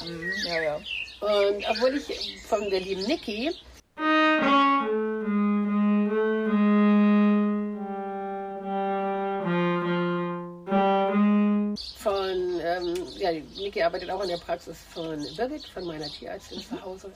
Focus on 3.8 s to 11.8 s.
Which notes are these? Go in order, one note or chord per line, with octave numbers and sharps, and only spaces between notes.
D#4
C#4
A3
G#3
G#3
A3
G#3
G3
G3
F3
F3
G3
G#3